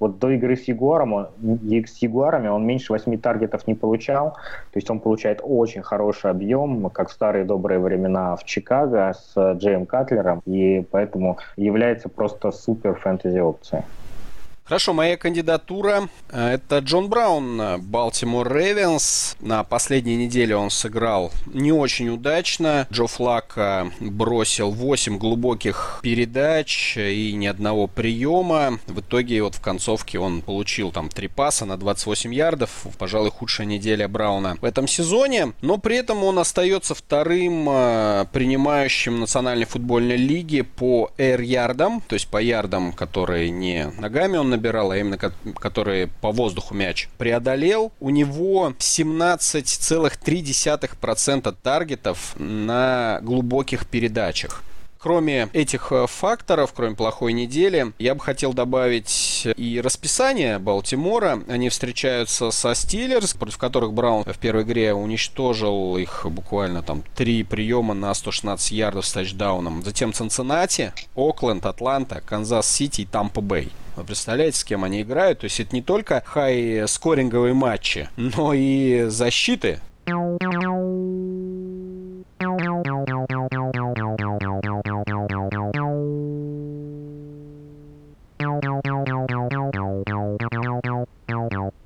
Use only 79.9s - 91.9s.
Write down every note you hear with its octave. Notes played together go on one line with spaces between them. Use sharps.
F3
F#3
F3
F#3
F#3
E3
F3
C#3
C3
C3
C3
B2
A2
G#2
G2
G#2
G#2
G#2
G2
G#2
D3
D3
C#3
C#3
C3
B2
C#3
G2
G#2
A#2
A#2
B2
B2
A#2
G2